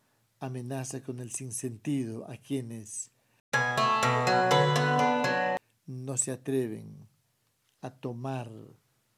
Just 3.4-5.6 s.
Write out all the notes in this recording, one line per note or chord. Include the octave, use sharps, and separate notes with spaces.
B2 G#5
A3
B2
F#3
D3 B4
B3
D4
F#3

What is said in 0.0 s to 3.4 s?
amenaza con el sinsentido a quienes